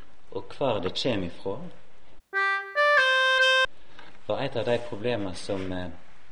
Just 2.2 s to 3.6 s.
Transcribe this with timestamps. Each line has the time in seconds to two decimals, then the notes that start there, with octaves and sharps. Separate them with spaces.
2.34 G4
2.76 D5
2.98 C5
3.40 C5